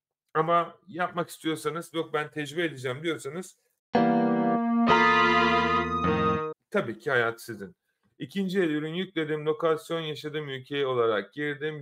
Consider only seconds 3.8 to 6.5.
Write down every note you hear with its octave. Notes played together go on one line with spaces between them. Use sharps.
E3 G3 A#3 B3
E2 A#3 F4 A4 A#5 B5 D#6
F2 A2 D#3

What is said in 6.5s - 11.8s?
tabii ki hayat sizin. İkinci el ürün yükledim. Lokasyon yaşadığım ülke olarak girdim.